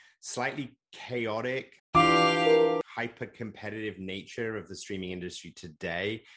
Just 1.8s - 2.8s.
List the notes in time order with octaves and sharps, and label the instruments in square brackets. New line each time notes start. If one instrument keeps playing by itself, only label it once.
[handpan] E3 D4 F4 [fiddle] G4 F5 [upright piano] D6
[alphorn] A#4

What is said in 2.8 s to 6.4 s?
hyper competitive nature of the streaming industry today